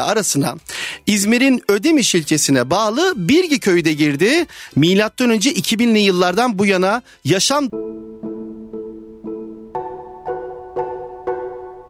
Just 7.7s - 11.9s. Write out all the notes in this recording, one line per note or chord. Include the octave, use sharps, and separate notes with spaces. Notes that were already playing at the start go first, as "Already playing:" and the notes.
A3 E4 A4
A3 E4 A4
A3 E4 A4
A3 E4 A4
F#4 B4 F#5 A5
F#4 B4 F#5 A5
F#4 B4 F#5 A5
F#4 B4 F#5 A5